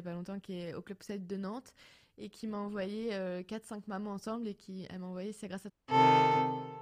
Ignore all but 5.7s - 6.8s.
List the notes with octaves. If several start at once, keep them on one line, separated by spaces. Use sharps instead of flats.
C3 D#3 A4